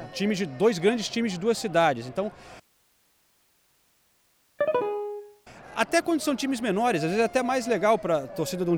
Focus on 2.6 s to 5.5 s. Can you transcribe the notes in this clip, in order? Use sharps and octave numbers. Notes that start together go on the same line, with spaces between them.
D5
D#5
B4
G#4